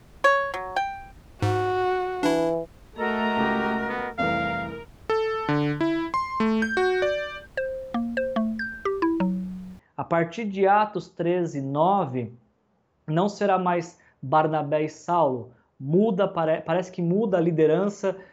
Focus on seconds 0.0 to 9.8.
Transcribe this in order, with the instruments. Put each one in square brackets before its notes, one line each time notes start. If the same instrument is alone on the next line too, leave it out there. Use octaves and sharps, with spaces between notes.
[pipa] C#5
F#3
G5
[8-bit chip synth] G#2 [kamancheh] F#4
[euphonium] E3 [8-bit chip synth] D4 E4
[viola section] A3 A#5 [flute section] F#4 A#4 D#5 [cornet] A4
[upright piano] C#2 [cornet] G4
[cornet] B3
[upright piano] F1 C2 E3 [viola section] A#4 [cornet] F5
[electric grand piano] A4
D3
E4
C6
A3
G6
F#4
D5
[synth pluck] C5
A#3
C5
A3
G6
G4
E4
F#3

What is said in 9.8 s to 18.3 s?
A partir de Atos 13, 9, não será mais Barnabé e Saulo. Muda, pare, parece que muda a liderança